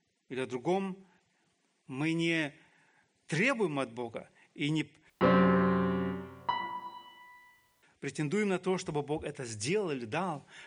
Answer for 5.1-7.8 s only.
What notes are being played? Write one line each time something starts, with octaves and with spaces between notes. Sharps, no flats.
F#2 C3 C4 D5
B5